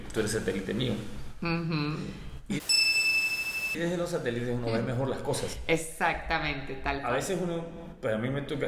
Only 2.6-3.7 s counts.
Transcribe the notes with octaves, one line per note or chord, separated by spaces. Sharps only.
E7